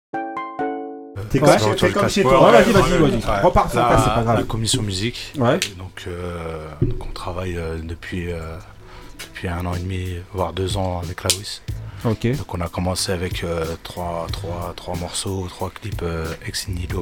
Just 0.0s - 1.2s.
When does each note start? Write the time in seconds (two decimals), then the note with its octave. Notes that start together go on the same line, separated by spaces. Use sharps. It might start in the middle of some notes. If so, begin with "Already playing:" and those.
0.13 C#4 E4 A4 C#5 G5
0.37 C6
0.59 C#4 E4 A4 C#5 F#5